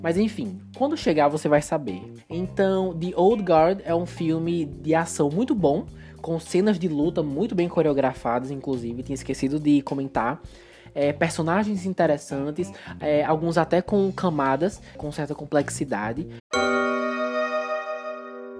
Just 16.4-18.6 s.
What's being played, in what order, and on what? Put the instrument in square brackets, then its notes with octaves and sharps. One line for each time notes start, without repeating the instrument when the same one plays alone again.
[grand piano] B3 G4 D5 [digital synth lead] B4 [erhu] D#5 [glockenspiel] C#6 F6 C#7